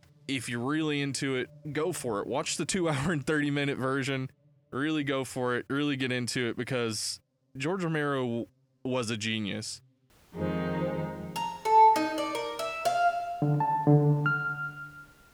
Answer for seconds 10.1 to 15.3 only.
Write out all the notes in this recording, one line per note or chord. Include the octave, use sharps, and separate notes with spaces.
F2 D#3 F3 G#3 D#4 C5
A#5
A4
D#4
D5
A#4
E5
F5
D3
A5
D3
F6